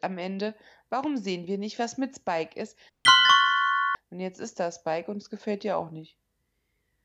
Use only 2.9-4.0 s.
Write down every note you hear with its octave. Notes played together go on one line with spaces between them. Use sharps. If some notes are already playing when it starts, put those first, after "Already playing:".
C6 F6 F#6 B6 G7
C#6 A6